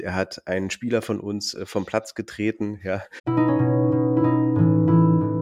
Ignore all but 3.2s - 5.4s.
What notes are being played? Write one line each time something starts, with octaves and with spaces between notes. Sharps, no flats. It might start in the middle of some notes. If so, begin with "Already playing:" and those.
B2 E4
D#4
C#4
B2
B2
E4
B2 D#4
A2 E3
A2 E3 E4
A2 E3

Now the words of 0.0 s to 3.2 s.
Er hat einen Spieler von uns äh, vom Platz getreten, ja,